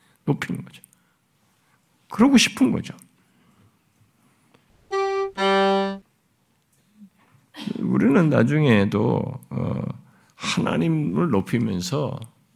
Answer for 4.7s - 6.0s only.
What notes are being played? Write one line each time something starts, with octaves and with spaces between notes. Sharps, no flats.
G4
G3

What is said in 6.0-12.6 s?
우리는 나중에도 어, 하나님을 높이면서